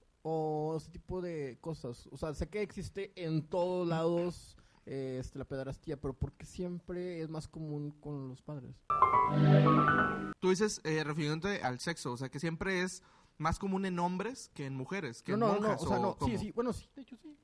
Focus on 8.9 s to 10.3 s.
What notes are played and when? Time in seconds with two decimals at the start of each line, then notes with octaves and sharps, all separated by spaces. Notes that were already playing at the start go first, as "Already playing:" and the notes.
Already playing: D6 E6
9.02 C6 D6
9.13 B5 C#6
9.23 D3 G3 B3 D#4
9.66 C#6 D#6
9.77 D6 E6
9.88 E6 F#6
9.98 E6 F#6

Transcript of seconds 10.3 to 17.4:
Tú dices, eh, refiriéndote al sexo, o sea, que siempre es más común en hombres que en mujeres, que no, en no, no, monjas, o sea, no, ¿cómo? sí, sí, bueno, sí, de hecho sí.